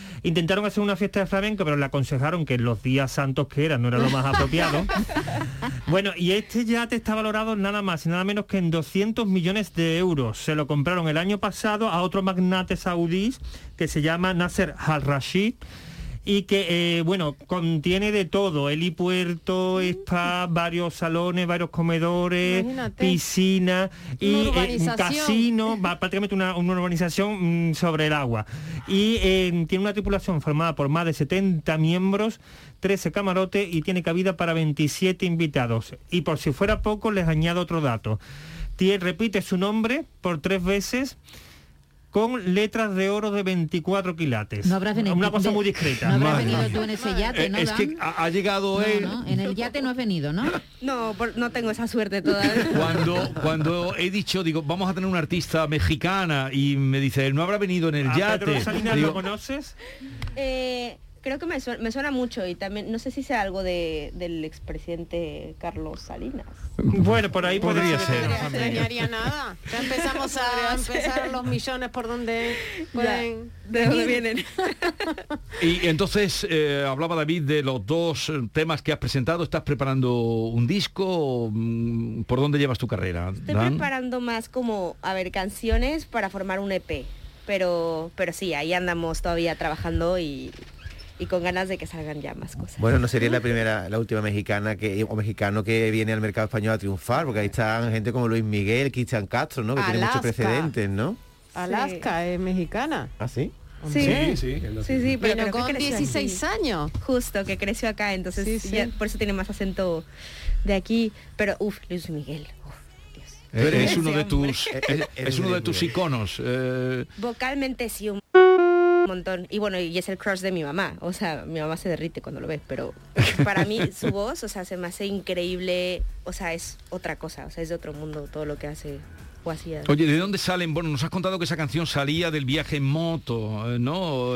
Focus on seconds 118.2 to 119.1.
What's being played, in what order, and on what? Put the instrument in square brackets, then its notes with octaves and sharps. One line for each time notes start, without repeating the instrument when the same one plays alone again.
[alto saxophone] F#4
F4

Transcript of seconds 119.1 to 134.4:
montón. Y bueno, y es el crush de mi mamá. O sea, mi mamá se derrite cuando lo ve, pero para mí su voz, o sea, se me hace increíble. O sea, es otra cosa, o sea, es de otro mundo todo lo que hace o hacía. Oye, ¿de dónde salen? Bueno, nos has contado que esa canción salía del viaje en moto, eh, ¿no?